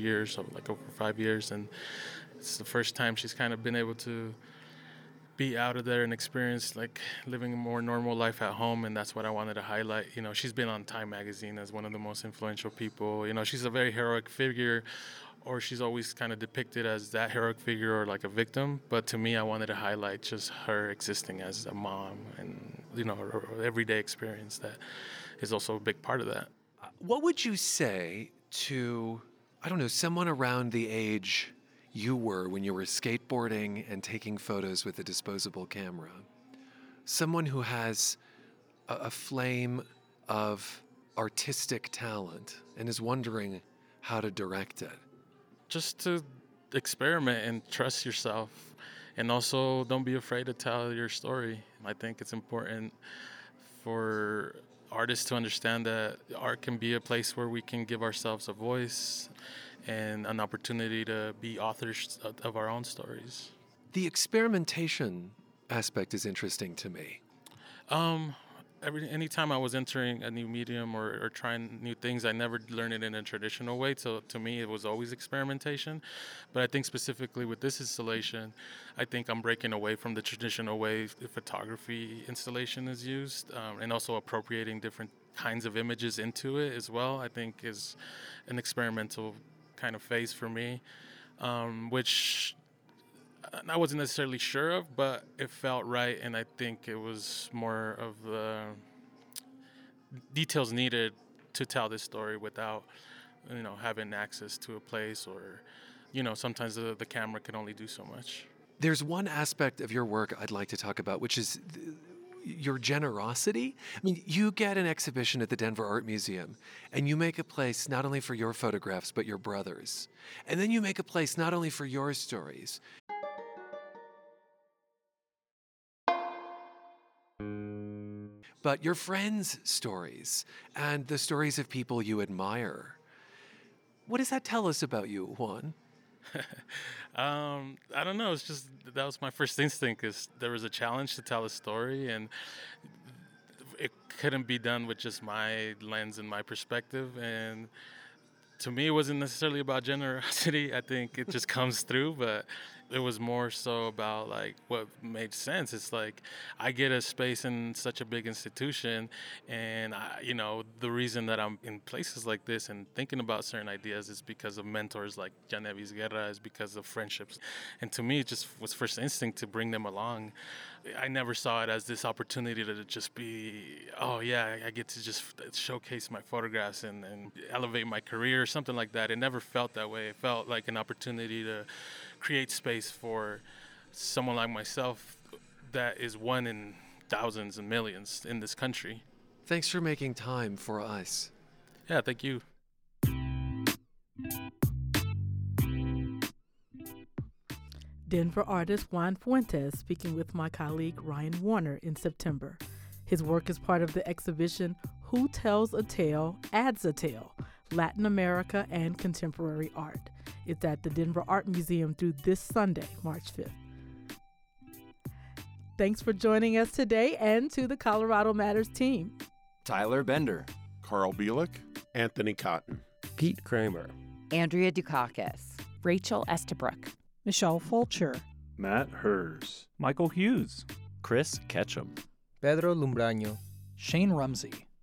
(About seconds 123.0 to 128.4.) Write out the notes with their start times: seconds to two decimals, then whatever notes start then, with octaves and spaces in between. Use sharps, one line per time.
123.09 G#4
123.23 D5
123.38 A#4
123.57 F#4
123.73 D5
123.95 A#4
126.08 F4
127.40 G#2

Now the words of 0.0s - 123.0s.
years so like over five years and it's the first time she's kind of been able to be out of there and experience like living a more normal life at home and that's what i wanted to highlight. You know she's been on time magazine as one of the most influential people. You know she's a very heroic figure or she's always kind of depicted as that heroic figure or like a victim. But to me i wanted to highlight just her existing as a mom and you know her, everyday experience that is also a big part of that. What would you say to, I don't know, someone around the age you were when you were skateboarding and taking photos with a disposable camera? Someone who has a, a flame of artistic talent and is wondering how to direct it? Just to experiment and trust yourself. And also, don't be afraid to tell your story. I think it's important for artists to understand that art can be a place where we can give ourselves a voice and an opportunity to be authors of our own stories. The experimentation aspect is interesting to me. Um, every anytime I was entering a new medium or, or trying new things, I never learned it in a traditional way. So to me, it was always experimentation. But I think specifically with this installation, I think I'm breaking away from the traditional way the photography installation is used, um, and also appropriating different kinds of images into it as well. I think is an experimental kind of phase for me, um, which I wasn't necessarily sure of, but it felt right, and I think it was more of the details needed to tell this story without, you know, having access to a place or, you know, sometimes the, the camera can only do so much. There's one aspect of your work I'd like to talk about, which is your generosity. I mean, you get an exhibition at the Denver Art Museum and you make a place not only for your photographs, but your brother's. And then you make a place not only for your stories,